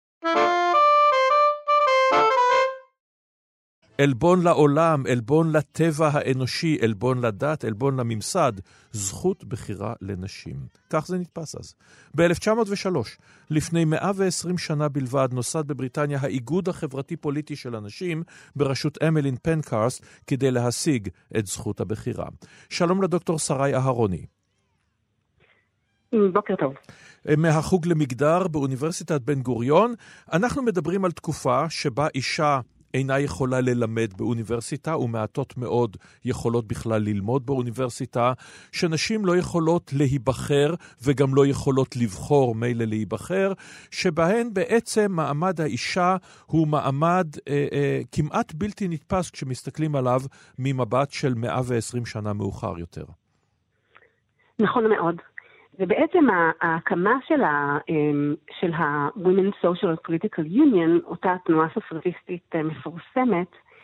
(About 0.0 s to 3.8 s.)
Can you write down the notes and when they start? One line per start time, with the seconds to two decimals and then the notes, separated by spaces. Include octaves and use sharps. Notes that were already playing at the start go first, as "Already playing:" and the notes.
0.25 E4
0.35 A3 D4 F4
0.73 D5
1.12 C5
1.30 D5
1.68 D5
1.80 D5
1.87 C5
2.12 D4 F4 A4
2.30 C5
2.37 B4
2.50 C5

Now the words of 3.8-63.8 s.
עלבון לעולם, עלבון לטבע האנושי, עלבון לדת, עלבון לממסד, זכות בחירה לנשים. כך זה נתפס אז. ב-1903, לפני 120 שנה בלבד, נוסד בבריטניה האיגוד החברתי-פוליטי של הנשים, בראשות אמלין פנקארסט, כדי להשיג את זכות הבחירה. שלום לדוקטור שרי אהרוני. בוקר טוב. מהחוג למגדר באוניברסיטת בן גוריון. אנחנו מדברים על תקופה שבה אישה אינה יכולה ללמד באוניברסיטה, ומעטות מאוד יכולות בכלל ללמוד באוניברסיטה, שנשים לא יכולות להיבחר וגם לא יכולות לבחור מילא להיבחר, שבהן בעצם מעמד האישה הוא מעמד אה, אה, כמעט בלתי נתפס כשמסתכלים עליו ממבט של 120 שנה מאוחר יותר. נכון מאוד. ובעצם ההקמה של ה-Women's Social Political Union, אותה תנועה סופרטיסטית אה, מפורסמת,